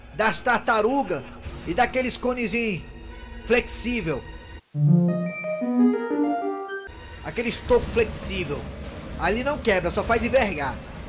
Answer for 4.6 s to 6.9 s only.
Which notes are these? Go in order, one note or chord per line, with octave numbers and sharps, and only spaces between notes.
D3
F3
D#5
D7
D#5
B3
G#4
A#4
D4
F5
G4
G6